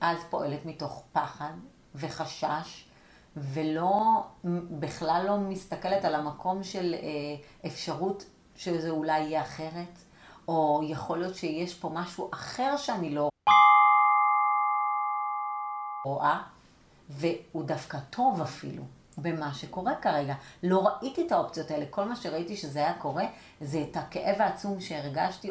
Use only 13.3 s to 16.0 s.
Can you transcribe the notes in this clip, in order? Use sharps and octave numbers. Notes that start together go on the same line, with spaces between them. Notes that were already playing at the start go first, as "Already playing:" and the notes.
G#5 C6 D6 D#6 C7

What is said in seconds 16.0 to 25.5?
רואה, והוא דווקא טוב אפילו. במה שקורה כרגע. לא ראיתי את האופציות האלה, כל מה שראיתי שזה היה קורה, זה את הכאב העצום שהרגשתי,